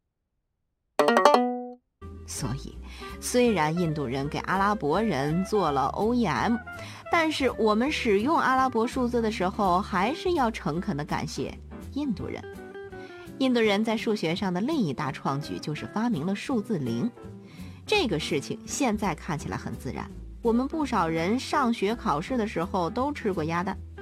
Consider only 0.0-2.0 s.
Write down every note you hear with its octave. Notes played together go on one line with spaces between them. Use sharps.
D3
A#3
F#3
D4
B3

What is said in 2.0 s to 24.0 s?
所以，虽然印度人给阿拉伯人做了 OEM，但是我们使用阿拉伯数字的时候，还是要诚恳地感谢印度人。印度人在数学上的另一大创举就是发明了数字零。这个事情现在看起来很自然，我们不少人上学考试的时候都吃过鸭蛋。